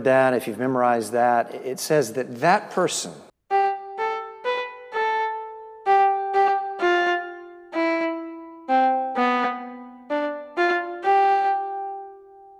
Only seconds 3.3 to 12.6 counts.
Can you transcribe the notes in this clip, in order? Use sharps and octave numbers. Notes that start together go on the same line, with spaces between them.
G4
A4
B4
A4
G4
G4
F4
E4
C4
B3
D4
F4
G4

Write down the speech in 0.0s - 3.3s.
that, if you've memorized that, it says that that person,